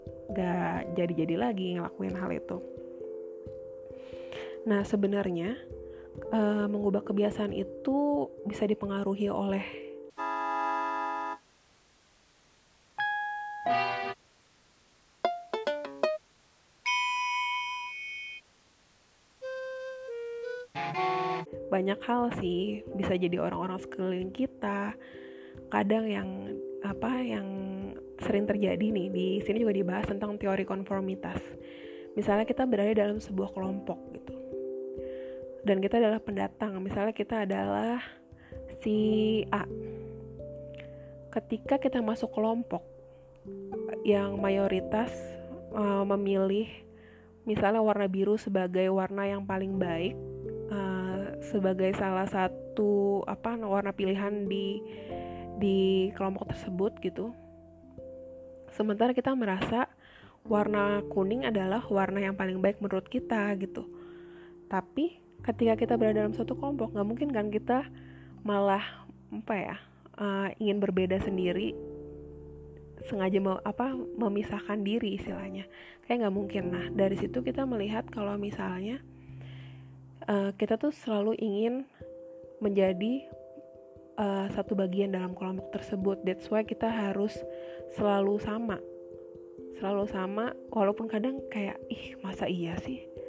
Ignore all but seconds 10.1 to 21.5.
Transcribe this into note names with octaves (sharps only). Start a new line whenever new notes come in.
C#4 E4 G#4 A5
G#5 G#6
B2 B3 G4 F5
F5
A4
D4
C#3
D#5
B5 C#7 D#7 G7
C5
A#4
B4
D3 F3 F5 G#5
E3 F4 F#4 F#5 A5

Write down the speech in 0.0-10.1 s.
nggak jadi-jadi lagi ngelakuin hal itu. Nah sebenarnya uh, mengubah kebiasaan itu bisa dipengaruhi oleh